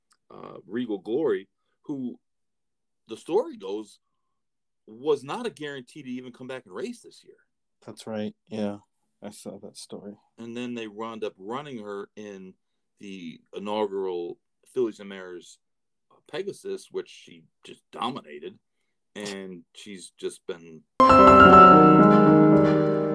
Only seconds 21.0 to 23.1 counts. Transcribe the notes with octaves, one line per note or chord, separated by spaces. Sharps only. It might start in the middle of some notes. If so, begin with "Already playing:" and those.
Already playing: C4 C6
E6
G3
E6
F6
F#3
E6
D#3
G#3
D#3
G3